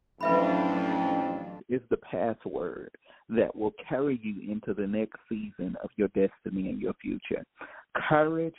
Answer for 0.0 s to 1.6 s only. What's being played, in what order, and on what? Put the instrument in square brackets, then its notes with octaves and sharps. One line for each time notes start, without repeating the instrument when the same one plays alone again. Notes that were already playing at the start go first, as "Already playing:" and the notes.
[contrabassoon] A1 [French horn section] F2 [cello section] F#3 D4 [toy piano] B4 E5 B5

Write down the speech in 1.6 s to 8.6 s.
is the password that will carry you into the next season of your destiny and your future. Courage